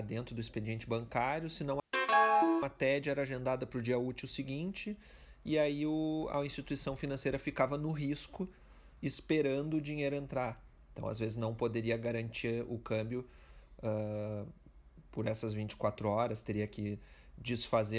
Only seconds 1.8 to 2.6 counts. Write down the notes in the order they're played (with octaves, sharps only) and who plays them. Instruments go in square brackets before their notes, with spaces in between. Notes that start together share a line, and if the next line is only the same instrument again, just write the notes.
[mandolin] C4 F#4
[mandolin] A3 G#5 [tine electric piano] C#6
[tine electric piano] E4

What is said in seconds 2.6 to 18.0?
a TED era agendada para o dia útil seguinte e aí o, a instituição financeira ficava no risco esperando o dinheiro entrar. Então, às vezes, não poderia garantir o câmbio uh, por essas 24 horas, teria que desfazer